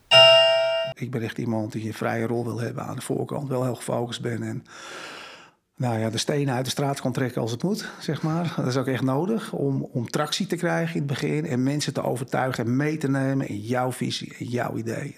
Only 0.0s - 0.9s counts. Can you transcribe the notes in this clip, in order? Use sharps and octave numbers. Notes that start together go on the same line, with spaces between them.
A#4 E5 G5 A#5